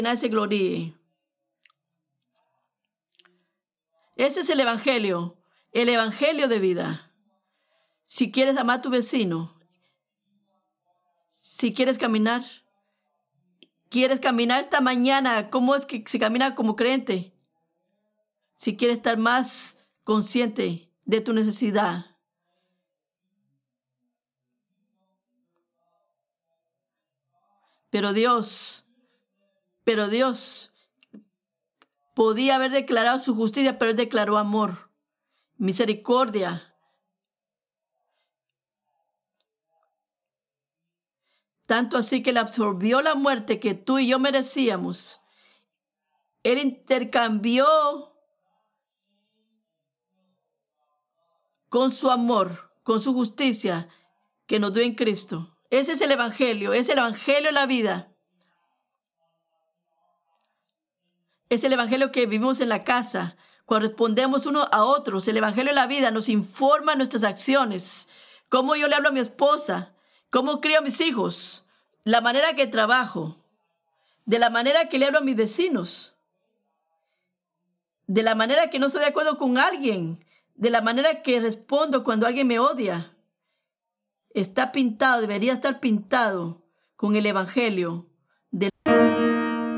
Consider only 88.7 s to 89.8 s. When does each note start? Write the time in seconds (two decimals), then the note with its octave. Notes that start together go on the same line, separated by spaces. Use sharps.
88.86 A#3 D#4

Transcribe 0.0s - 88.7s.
nadie se gloríe. Ese es el Evangelio, el Evangelio de vida. Si quieres amar a tu vecino, si quieres caminar, quieres caminar esta mañana, ¿cómo es que se camina como creyente? Si quieres estar más consciente de tu necesidad. Pero Dios, pero Dios podía haber declarado su justicia, pero él declaró amor, misericordia, tanto así que le absorbió la muerte que tú y yo merecíamos. Él intercambió con su amor, con su justicia que nos dio en Cristo. Ese es el Evangelio, es el Evangelio de la vida. Es el Evangelio que vivimos en la casa, cuando respondemos uno a otros. El Evangelio de la vida nos informa nuestras acciones. Cómo yo le hablo a mi esposa, cómo crío a mis hijos, la manera que trabajo, de la manera que le hablo a mis vecinos, de la manera que no estoy de acuerdo con alguien, de la manera que respondo cuando alguien me odia. Está pintado, debería estar pintado con el Evangelio de